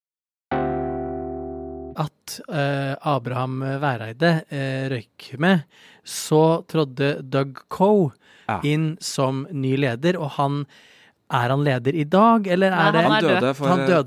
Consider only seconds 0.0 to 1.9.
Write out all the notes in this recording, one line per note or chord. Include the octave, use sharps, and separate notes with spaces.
D2 C4 F4 G4 E5 F#5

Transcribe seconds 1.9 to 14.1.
at eh, Abraham Væreide eh, røyk med, så trådte Doug Coe Ja. inn som ny leder, og han Er han leder i dag, eller er det han Han død. døde for Han et